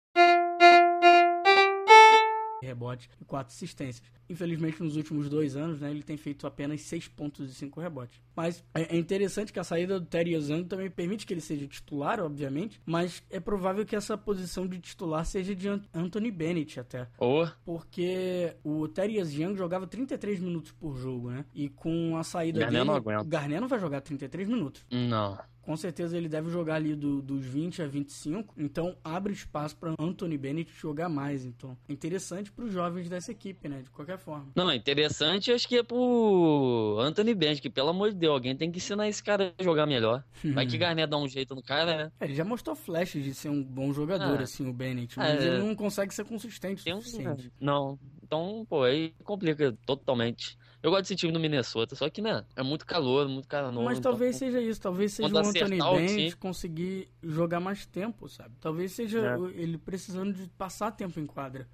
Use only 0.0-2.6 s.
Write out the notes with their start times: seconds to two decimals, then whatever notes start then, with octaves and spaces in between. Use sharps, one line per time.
0.16 F4
0.60 F4
1.02 F4
1.46 G4
1.88 A4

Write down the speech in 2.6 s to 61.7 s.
rebotes e 4 assistências. Infelizmente, nos últimos dois anos, né, ele tem feito apenas 6 pontos e 5 rebotes. Mas é, é interessante que a saída do Terry Young também permite que ele seja titular, obviamente, mas é provável que essa posição de titular seja de Anthony Bennett até. Oh. Porque o Terry Young jogava 33 minutos por jogo, né? E com a saída Garnet dele... Não aguenta. Garnet não vai jogar 33 minutos. Não com certeza ele deve jogar ali do, dos 20 a 25, então abre espaço para Anthony Bennett jogar mais, então é interessante para os jovens dessa equipe, né, de qualquer forma. Não, é interessante acho que é pro Anthony Bennett, que pelo amor de Deus, alguém tem que ensinar esse cara a jogar melhor. Vai que Garnett dá um jeito no cara, né? É, ele já mostrou flashes de ser um bom jogador, ah, assim, o Bennett, mas é, ele não consegue ser consistente suficiente. Um, não, então, pô, aí complica totalmente. Eu gosto desse time do Minnesota, só que, né, é muito calor, muito calor. Mas então, talvez seja isso, talvez seja o Anthony Bennett conseguir jogar mais tempo, sabe? Talvez seja é. ele precisando de passar tempo em quadra.